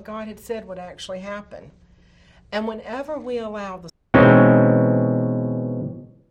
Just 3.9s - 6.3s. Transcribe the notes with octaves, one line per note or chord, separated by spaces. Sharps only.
B2 E3 G#3 C4 C#4 D#4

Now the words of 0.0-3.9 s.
God had said would actually happen. And whenever we allow the